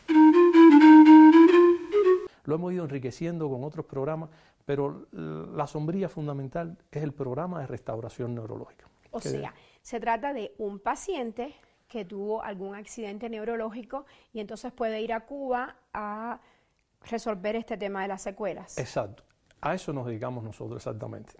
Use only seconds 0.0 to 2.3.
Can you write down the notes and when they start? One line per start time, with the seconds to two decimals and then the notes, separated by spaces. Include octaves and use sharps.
0.09 E4
0.13 D#4
0.33 F4
0.53 E4
0.71 D4
0.80 D#4
1.06 D#4
1.32 E4
1.48 F#4
1.52 F4
1.92 G#4
2.04 F#4